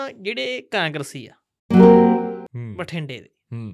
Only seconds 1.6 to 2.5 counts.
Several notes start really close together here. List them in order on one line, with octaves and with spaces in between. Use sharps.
A#3 F#3 G4 A#4 C4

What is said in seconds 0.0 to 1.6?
ਜਿਹੜੇ ਕਾਂਗਰਸੀ ਆ